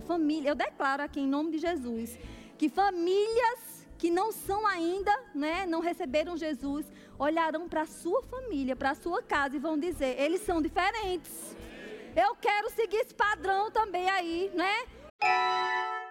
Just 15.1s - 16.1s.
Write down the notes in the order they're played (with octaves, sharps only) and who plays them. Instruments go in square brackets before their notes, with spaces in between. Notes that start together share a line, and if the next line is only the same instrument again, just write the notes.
[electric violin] F#4 B5 [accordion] A4 [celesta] F#5 E7 [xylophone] G#5 D7